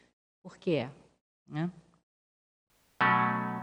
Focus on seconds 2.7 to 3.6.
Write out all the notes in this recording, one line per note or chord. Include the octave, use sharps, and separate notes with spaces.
B2 F#3 A3 C#4